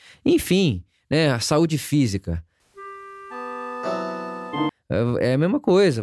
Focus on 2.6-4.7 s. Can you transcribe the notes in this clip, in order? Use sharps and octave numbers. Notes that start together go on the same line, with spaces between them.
G4
B3 A5
C3 E3 F#3
D3 A#3 D#4 C6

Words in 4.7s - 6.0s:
é, é a mesma coisa.